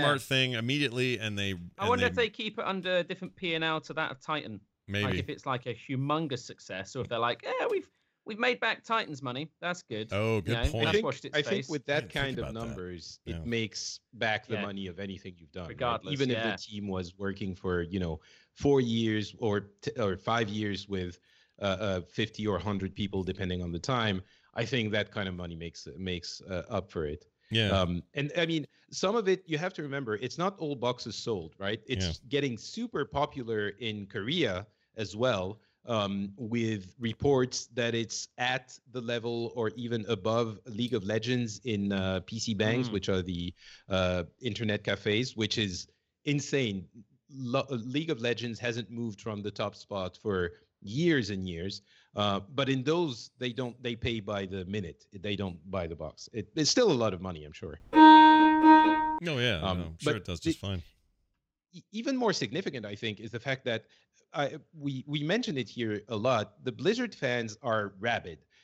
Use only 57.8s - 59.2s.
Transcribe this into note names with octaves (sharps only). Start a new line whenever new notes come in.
D#4
D#4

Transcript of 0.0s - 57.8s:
smart thing immediately, and they. I and wonder if they keep it under a different P and L to that of Titan. maybe Like if it's like a humongous success, or if they're like, yeah, we've we've made back Titan's money. That's good. Oh, good You know, point. I think, washed its I think with that kind of numbers, Yeah. it makes back the Yeah. money of anything you've done. right? Regardless, Even yeah. if the team was working for you know four years or t- or five years with uh, uh, fifty or hundred people, depending on the time, I think that kind of money makes makes uh, up for it. yeah. Um, and I mean, some of it you have to remember, it's not all boxes sold, right? It's Yeah. getting super popular in Korea as well, um, with reports that it's at the level or even above League of Legends in uh, PC Bangs, Mm. which are the uh, internet cafes, which is insane. Lo- League of Legends hasn't moved from the top spot for years and years. Uh, but in those, they don't. They pay by the minute. They don't buy the box. It, it's still a lot of money, I'm sure.